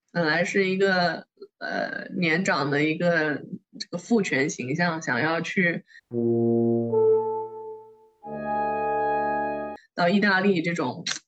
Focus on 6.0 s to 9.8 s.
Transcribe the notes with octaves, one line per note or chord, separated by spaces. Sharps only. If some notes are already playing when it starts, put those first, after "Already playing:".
A#2
A4
D2 A3 D4 G4 D#5 G#5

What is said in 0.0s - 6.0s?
本来是一个呃年长的一个这个父权形象，想要去